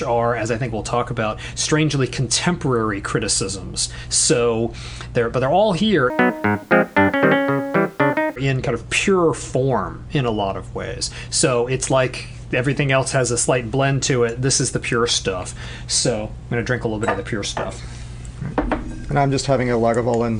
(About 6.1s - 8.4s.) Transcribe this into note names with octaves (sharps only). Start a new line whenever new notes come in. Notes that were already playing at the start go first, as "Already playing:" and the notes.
Already playing: D#4
F#3 B3
G#2
F3 G#3 C4
G2 D4
C#4
D#3 G3 C4
C#4
C#3
E3 G3
C#3 D4
D#4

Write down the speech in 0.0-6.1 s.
are as i think we'll talk about strangely contemporary criticisms. So they're but they're all here